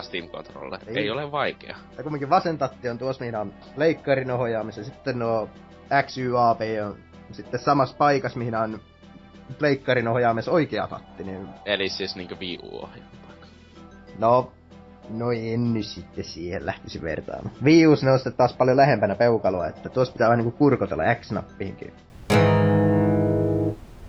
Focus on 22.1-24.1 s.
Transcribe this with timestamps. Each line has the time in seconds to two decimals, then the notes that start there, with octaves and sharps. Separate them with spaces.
22.30 G#2 D#3 E3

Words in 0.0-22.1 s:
Steam Controller. Ei. Ei, ole vaikea. Ja kumminkin vasen tatti on tuossa, mihin on leikkarin ohjaamisen, sitten nuo X, Y, A, B on sitten samassa paikassa, mihin on pleikkarin ohjaamisen oikea tatti, niin Eli siis niinkö U-ohjelma. no, no en nyt sitten siihen lähtisi vertaamaan. Vius ne on sitten taas paljon lähempänä peukaloa, että tuossa pitää vähän niinku kurkotella X-nappiinkin.